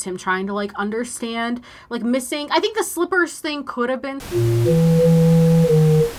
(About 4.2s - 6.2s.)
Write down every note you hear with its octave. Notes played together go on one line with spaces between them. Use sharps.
A#2
E3
E3
D#3